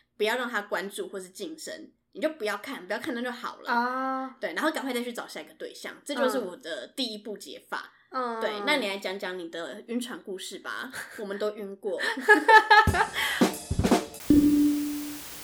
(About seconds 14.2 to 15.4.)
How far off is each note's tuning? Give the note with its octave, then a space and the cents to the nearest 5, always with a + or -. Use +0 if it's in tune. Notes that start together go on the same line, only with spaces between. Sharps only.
D4 +0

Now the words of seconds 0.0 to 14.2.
不要让他关注或是晋升，你就不要看，不要看那就好了啊。对，然后赶快再去找下一个对象，这就是我的第一步解法。嗯，对，那你来讲讲你的晕船故事吧，我们都晕过。